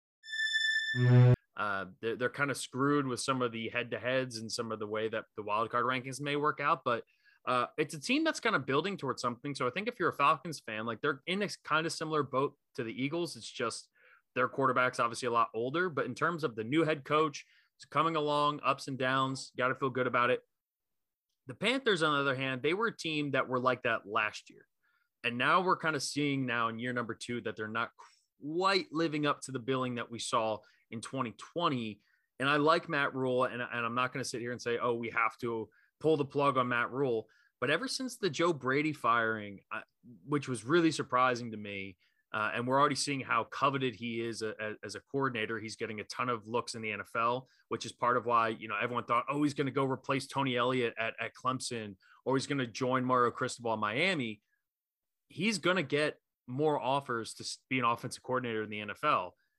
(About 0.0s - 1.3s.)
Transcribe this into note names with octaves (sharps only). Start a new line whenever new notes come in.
A6
B2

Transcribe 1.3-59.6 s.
Uh, they're, they're kind of screwed with some of the head to heads and some of the way that the wild card rankings may work out, but. Uh, it's a team that's kind of building towards something. So I think if you're a Falcons fan, like they're in a kind of similar boat to the Eagles. It's just their quarterback's obviously a lot older, but in terms of the new head coach, it's coming along, ups and downs. Got to feel good about it. The Panthers, on the other hand, they were a team that were like that last year. And now we're kind of seeing now in year number two that they're not quite living up to the billing that we saw in 2020. And I like Matt Rhule, and, and I'm not going to sit here and say, oh, we have to pull the plug on Matt Rhule. But ever since the Joe Brady firing, uh, which was really surprising to me, uh, and we're already seeing how coveted he is a, a, as a coordinator. He's getting a ton of looks in the NFL, which is part of why, you know, everyone thought, oh, he's going to go replace Tony Elliott at, at Clemson or he's going to join Mario Cristobal in Miami. He's going to get more offers to be an offensive coordinator in the NFL.